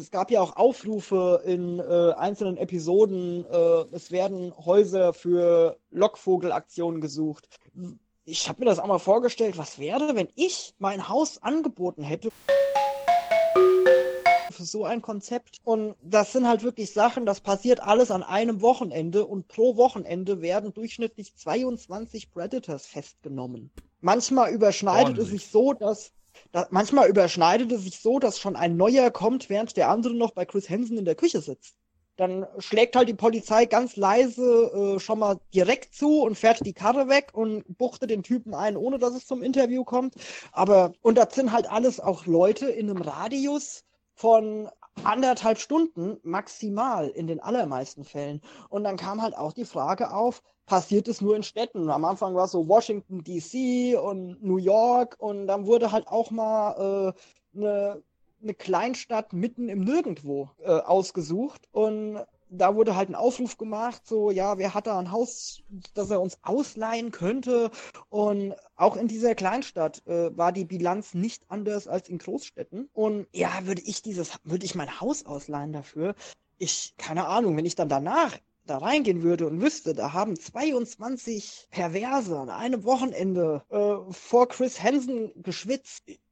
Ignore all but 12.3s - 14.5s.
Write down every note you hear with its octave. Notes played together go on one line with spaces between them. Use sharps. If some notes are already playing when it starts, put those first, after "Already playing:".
C#5
G#5
F5
E5
F#4
C5
F5